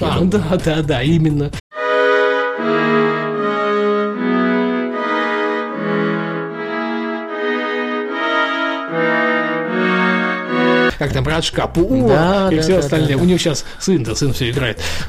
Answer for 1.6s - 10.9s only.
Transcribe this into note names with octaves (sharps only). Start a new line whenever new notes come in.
C#4 G#4 B4 D#5
D#3 A#3 E4 G#4
G#3 C#4 G#4 D#5
F#3 B3 E4 G#4
A#3 D#4 G#4 B4 D#5
E3 G#3 C#4
A#3 E4 G#4
B3 D#4 G#4 D#5
C#4 E4 A#4 D#5
E3 A#3 D#4
F#3 A#3 D#4 F#4 C#5
E3 B3 F#4 C#5